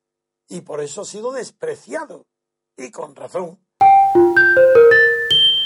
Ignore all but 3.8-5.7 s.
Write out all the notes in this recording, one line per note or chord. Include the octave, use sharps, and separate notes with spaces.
G5
F4
G6
C5
A#4
A6
G7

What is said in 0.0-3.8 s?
Y por eso ha sido despreciado. Y con razón,